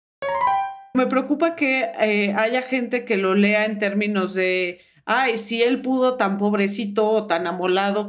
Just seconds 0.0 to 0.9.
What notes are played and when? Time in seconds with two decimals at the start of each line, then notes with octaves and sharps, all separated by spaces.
0.22 C#5
0.29 A#5
0.35 C6
0.41 B5
0.47 G5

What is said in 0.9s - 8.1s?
me preocupa que eh, haya gente que lo lea en términos de, ay, si él pudo tan pobrecito o tan amolado